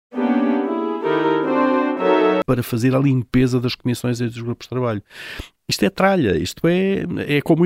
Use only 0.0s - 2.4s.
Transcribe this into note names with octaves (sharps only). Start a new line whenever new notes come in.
A#3 B3 C#4 D4 G4
E4 G#4
D#3 D#4 E4 G4 A4 A#4
C4 D4 F#4 C5
F#3 D#4 A4 A#4 C#5 E5